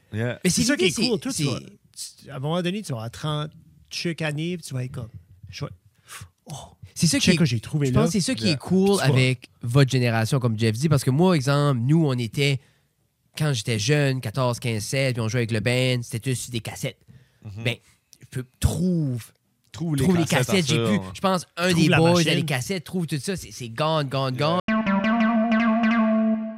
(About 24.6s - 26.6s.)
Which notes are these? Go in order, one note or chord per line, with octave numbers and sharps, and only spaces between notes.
A3
G3
A3
A#3
A3
A#3
A3
A#3
A3
A#3
A3
A#3
A3
A#3
A3